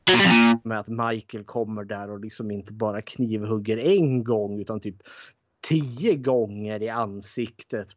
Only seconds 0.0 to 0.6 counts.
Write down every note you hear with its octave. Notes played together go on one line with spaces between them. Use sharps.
F#3
A#2
G3
F2
A#2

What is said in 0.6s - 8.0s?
med att Michael kommer där och liksom inte bara knivhugger en gång utan typ tio gånger i ansiktet